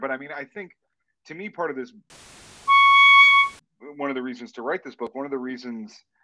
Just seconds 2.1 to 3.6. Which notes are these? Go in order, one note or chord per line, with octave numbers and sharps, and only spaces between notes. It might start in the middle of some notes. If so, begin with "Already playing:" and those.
C#6